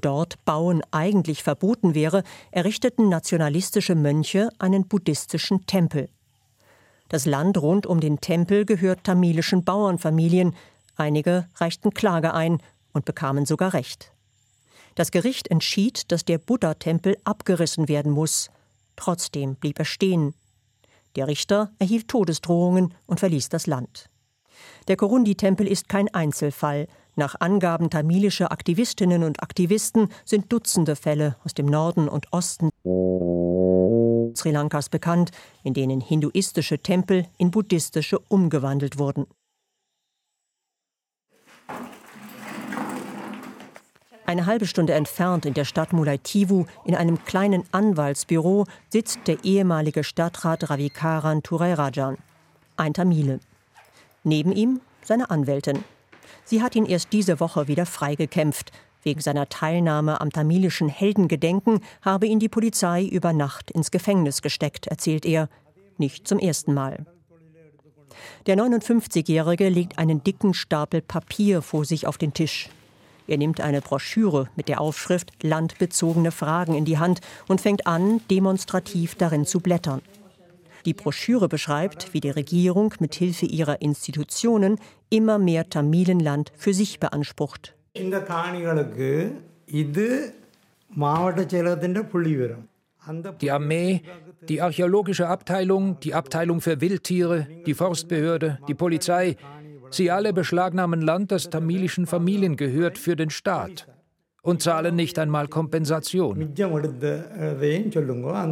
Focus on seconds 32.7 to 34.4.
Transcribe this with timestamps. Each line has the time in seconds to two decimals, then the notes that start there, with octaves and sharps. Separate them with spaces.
32.86 F#2
33.20 F2
33.54 F#2
33.88 A#2